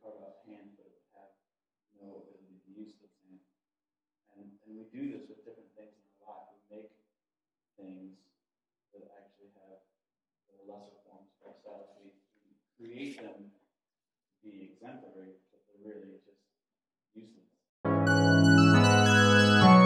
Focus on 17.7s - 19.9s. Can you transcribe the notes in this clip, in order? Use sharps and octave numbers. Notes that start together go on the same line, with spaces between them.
G#2 E3 C#4
F#6
F#6
E6
G#2 G#3 B3 E6
F#6
G#6
F#6
E6
B2 F#3 B3 C#6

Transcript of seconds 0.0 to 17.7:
carve out hands, but it would have no ability to use those hands. And we do this with different things in our life. We make things that actually have lesser forms of ourselves. We, we create them to be exemplary, but they're really just useless.